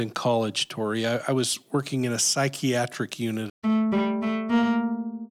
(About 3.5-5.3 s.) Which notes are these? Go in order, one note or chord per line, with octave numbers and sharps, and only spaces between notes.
A3
G3
A3
A#3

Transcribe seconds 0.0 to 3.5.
in college, Tori. I, I, was working in a psychiatric unit